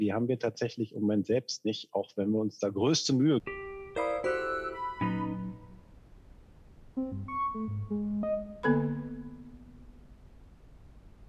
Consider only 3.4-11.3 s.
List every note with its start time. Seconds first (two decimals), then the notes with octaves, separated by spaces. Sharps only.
3.47 G4
3.96 E4 A#4 C5 D5 F5 B5 D#6
4.24 E4 F#4 G4 A4 C5 E6 F#6
4.72 B5
5.01 A#2 F#3 C#4 D#4 B4
6.97 C4
7.12 G2
7.28 C#6
7.54 A3
7.68 G#2
7.90 G#3
8.23 D#5
8.63 D3 A#3 B3 A4 B4 B5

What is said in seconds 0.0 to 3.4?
Die haben wir tatsächlich im Moment selbst nicht, auch wenn wir uns da größte Mühe